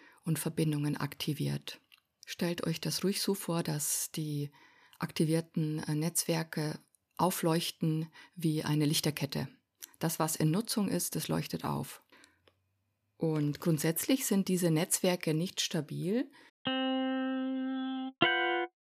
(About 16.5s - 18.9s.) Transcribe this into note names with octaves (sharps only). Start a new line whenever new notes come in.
C4
F4 B4 F#5 G6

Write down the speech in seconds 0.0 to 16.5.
und Verbindungen aktiviert. Stellt euch das ruhig so vor, dass die aktivierten äh, Netzwerke aufleuchten wie eine Lichterkette. Das, was in Nutzung ist, das leuchtet auf. Und grundsätzlich sind diese Netzwerke nicht stabil.